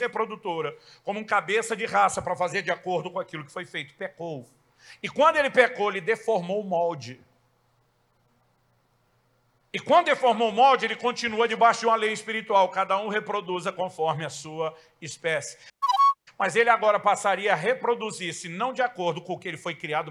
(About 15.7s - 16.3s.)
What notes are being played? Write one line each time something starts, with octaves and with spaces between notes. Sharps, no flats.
C#6
B5
G5
C#6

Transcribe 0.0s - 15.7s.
reprodutora, como um cabeça de raça para fazer de acordo com aquilo que foi feito, pecou. E quando ele pecou, ele deformou o molde. E quando deformou o molde, ele continua debaixo de uma lei espiritual, cada um reproduza conforme a sua espécie.